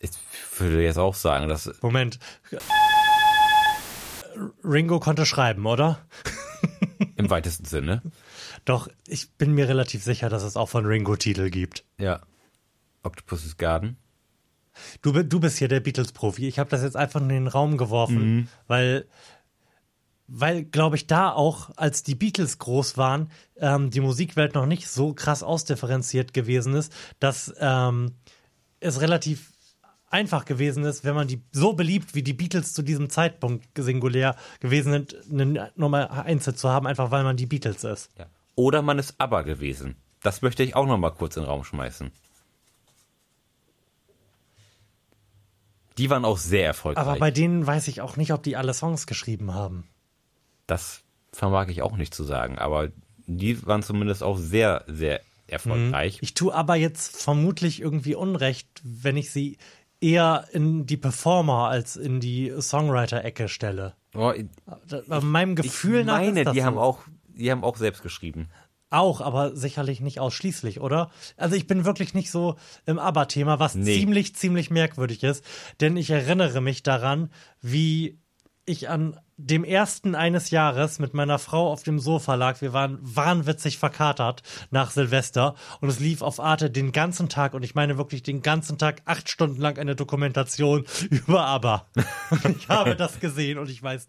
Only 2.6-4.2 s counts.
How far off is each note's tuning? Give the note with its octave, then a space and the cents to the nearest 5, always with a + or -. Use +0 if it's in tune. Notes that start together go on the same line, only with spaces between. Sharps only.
G#5 +45